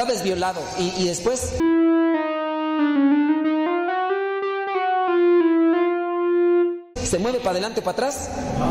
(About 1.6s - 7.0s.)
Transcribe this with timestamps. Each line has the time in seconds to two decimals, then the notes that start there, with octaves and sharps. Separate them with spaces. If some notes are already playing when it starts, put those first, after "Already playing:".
Already playing: E4
2.14 D#4
2.79 D4
2.96 C#4
3.11 D4
3.29 D#4
3.44 D#4
3.66 F4
3.88 F#4
4.10 G4
4.42 G4
4.67 G4
4.75 F#4
5.08 F4
5.41 E4
5.73 F4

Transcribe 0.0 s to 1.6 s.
desviolado y, y después